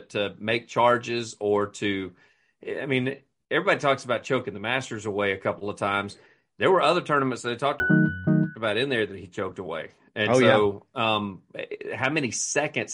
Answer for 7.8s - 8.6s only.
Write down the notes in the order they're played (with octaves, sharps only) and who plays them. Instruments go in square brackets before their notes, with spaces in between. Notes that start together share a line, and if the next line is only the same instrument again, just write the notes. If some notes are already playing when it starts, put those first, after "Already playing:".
Already playing: [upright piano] F#6
[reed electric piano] D#3 F#3 A3 D#4
F#2
D#3 F#3 A3 D#4